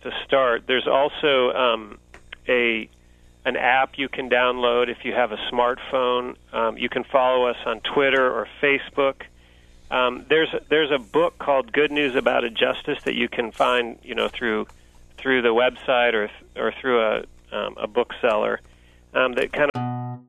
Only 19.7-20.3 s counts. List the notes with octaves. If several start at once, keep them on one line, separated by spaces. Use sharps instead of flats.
B2